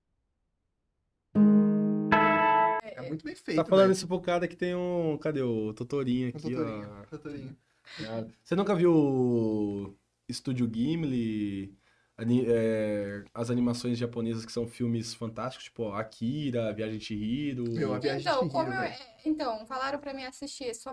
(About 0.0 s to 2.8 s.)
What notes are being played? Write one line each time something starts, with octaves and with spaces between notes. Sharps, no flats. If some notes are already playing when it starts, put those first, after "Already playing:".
D#3 G#3
E4 A4 E5